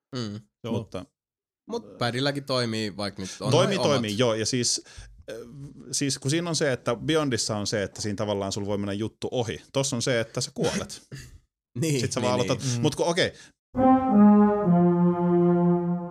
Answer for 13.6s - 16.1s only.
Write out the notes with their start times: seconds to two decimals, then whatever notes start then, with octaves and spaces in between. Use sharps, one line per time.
13.78 C4
14.16 G#3
14.70 F3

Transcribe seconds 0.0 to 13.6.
Mm. Joo. Mutta Mut pädilläkin toimii, vaikka nyt on toimii, omat. toimii, joo. Ja siis, siis kun siinä on se, että Beyondissa on se, että siinä tavallaan sulla voi mennä juttu ohi. Tossa on se, että sä kuolet. Niin, Sitten sä niin, vaan niin. aloitat. Mm. Mutta okei,